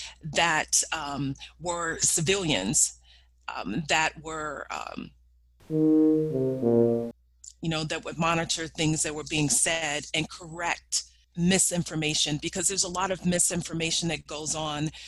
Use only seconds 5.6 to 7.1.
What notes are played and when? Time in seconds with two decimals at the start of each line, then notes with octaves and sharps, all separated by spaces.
5.71 D#3
6.32 C3
6.62 A#2